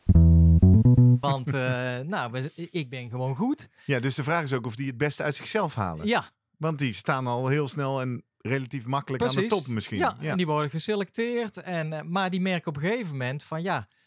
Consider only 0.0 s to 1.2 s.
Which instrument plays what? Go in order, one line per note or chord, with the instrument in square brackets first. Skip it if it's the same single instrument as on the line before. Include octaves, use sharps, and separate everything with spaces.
[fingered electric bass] F#2
E2
F#2
A2
B2
B2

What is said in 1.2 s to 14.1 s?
want uh, nou, we, ik ben gewoon goed. Ja, dus de vraag is ook of die het beste uit zichzelf halen. Ja. Want die staan al heel snel en relatief makkelijk aan de top misschien. Ja, en die worden geselecteerd. En, uh, maar die merken op een gegeven moment van ja,